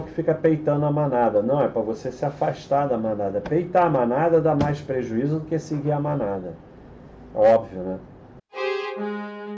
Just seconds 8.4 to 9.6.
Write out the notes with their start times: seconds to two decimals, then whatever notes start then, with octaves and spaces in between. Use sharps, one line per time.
8.55 G4 G#4 C5
8.96 G#3